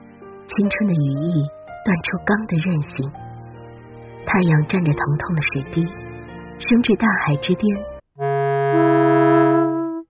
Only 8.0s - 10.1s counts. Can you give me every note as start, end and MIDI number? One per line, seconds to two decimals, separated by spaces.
8.18 9.88 49
8.72 9.98 64